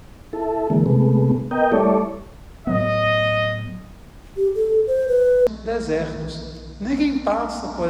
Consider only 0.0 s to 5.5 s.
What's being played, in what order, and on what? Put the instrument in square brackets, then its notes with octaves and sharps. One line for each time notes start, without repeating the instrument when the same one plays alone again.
[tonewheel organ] E4 A4
D3 E3 G#3 A#3
C3 G#3 A3 B3
B3 A#4 D#5 G5
G3 A3 E4 A4 C#5 D5
[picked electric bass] A2 F#3 B3 [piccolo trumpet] D#5
[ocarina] G4
A4
C5
B4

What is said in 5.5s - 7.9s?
desertos. Ninguém passa por